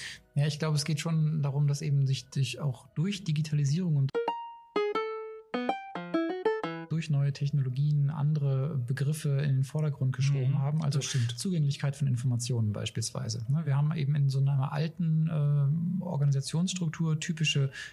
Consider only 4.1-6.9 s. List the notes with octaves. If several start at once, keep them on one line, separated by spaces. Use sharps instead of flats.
A#4
A#5
G#4
A4
B3
G5
F3
E4
F#4
A4
E3